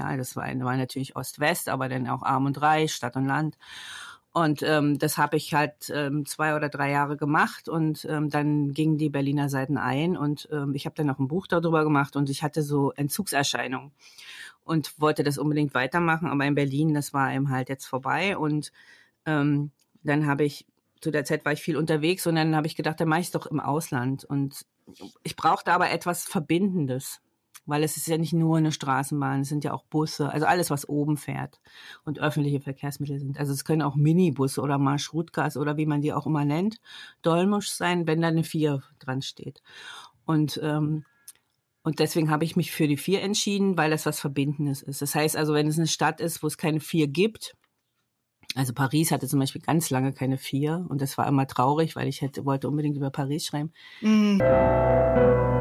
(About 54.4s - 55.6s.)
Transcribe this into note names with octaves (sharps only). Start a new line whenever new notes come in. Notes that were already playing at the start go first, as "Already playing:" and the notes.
Already playing: B1 B2 B3 D4 C5 E5
B1
B3
B2 B4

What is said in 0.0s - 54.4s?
Ja, das war, war natürlich Ost-West, aber dann auch Arm und Reich, Stadt und Land. Und ähm, das habe ich halt ähm, zwei oder drei Jahre gemacht und ähm, dann gingen die Berliner Seiten ein und ähm, ich habe dann noch ein Buch darüber gemacht und ich hatte so Entzugserscheinungen und wollte das unbedingt weitermachen, aber in Berlin, das war eben halt jetzt vorbei und ähm, dann habe ich zu der Zeit war ich viel unterwegs und dann habe ich gedacht, dann mache ich es doch im Ausland und ich brauchte aber etwas Verbindendes, weil es ist ja nicht nur eine Straßenbahn, es sind ja auch Busse, also alles, was oben fährt und öffentliche Verkehrsmittel sind. Also es können auch Minibusse oder Marschrutkas oder wie man die auch immer nennt, Dolmusch sein, wenn da eine Vier dran steht. Und ähm, und deswegen habe ich mich für die Vier entschieden, weil das was Verbindendes ist. Das heißt also, wenn es eine Stadt ist, wo es keine Vier gibt, also Paris hatte zum Beispiel ganz lange keine vier und das war immer traurig, weil ich hätte, wollte unbedingt über Paris schreiben. Mhm.